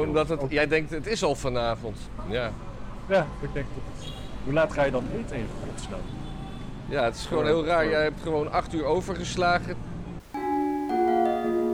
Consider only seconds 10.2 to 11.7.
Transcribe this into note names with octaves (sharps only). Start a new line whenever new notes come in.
D4 F#4 G#5
A#3 F4 G#4 F#5
F5
D#5
A#3 F4 G#4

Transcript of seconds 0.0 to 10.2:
omdat het, Ook- jij denkt het is al vanavond. Ja. Ja, ik denk dat het, Hoe laat ga je dan eten in godsnaam? Ja, het is gewoon heel raar. Jij hebt gewoon acht uur overgeslagen